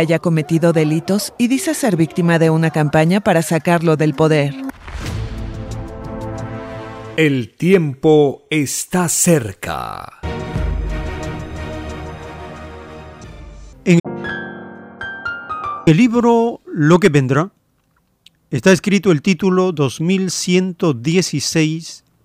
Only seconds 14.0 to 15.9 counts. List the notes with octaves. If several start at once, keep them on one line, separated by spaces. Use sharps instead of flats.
G2 D3 F3 A#3
G#6
G6
G6
F6
D#6
D6